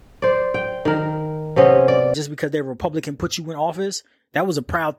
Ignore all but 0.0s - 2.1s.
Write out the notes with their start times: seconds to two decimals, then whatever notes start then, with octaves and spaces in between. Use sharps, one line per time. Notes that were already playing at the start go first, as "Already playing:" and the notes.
0.22 C5 D5
0.54 G5
0.85 D#3 A#4
1.56 C3 B3 C#4 D#5
1.88 D5